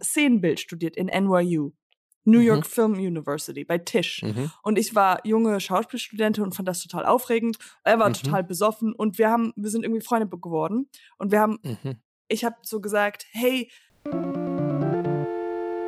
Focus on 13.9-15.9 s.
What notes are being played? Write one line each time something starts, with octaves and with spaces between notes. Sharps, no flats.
D4
F3 C#4 E4
C#4
F3 D4
C#4
D3 D4
C#4 E4
F3 E4 G4
F4 A4
D3 F4 A4